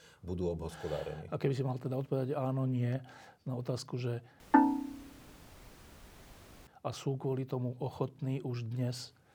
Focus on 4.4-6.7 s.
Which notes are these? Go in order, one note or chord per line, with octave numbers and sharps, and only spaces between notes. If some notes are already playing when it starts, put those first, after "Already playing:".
B3 C#4 D#4 A5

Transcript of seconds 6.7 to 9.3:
a sú kvôli tomu ochotní už dnes